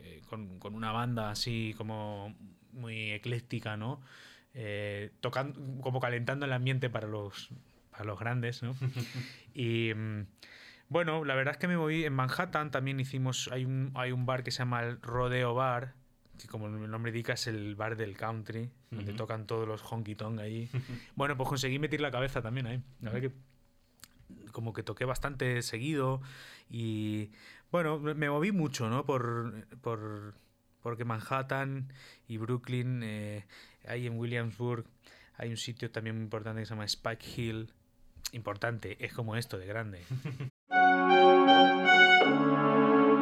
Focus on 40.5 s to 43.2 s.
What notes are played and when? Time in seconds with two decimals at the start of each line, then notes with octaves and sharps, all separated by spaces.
40.72 F#3 C#4 F#5
41.10 G5
41.48 G5
41.86 F#5
42.24 D3 A3 C#4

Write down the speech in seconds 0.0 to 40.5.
con, con una banda así como muy ecléctica, ¿no? Eh, tocando, como calentando el ambiente para los, para los grandes, ¿no? y... Bueno, la verdad es que me voy en Manhattan, también hicimos, hay un, hay un bar que se llama el Rodeo Bar, que como el nombre indica es el bar del country, donde tocan todos los honky tonk ahí. bueno, pues conseguí meter la cabeza también ahí. La verdad que como que toqué bastante seguido y bueno, me moví mucho, ¿no? Por, por porque Manhattan y Brooklyn, eh, ahí en Williamsburg, hay un sitio también muy importante que se llama Spike Hill, importante, es como esto de grande.